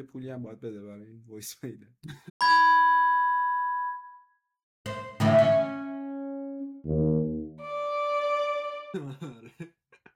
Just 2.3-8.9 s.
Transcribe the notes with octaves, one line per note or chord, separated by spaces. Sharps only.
B5 G#6
C5
A2 D3 E3
C#4
D#2
D5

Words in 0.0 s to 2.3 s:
یه پولی هم باید بده برای این voicemail ه